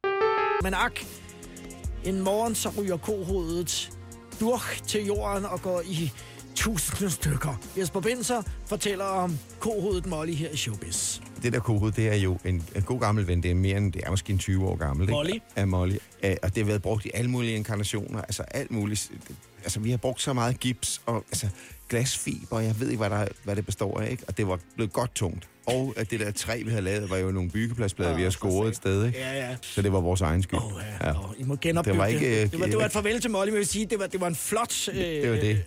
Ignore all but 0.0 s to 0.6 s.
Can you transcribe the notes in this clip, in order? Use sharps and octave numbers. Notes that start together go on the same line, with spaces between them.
G4
A4
G#4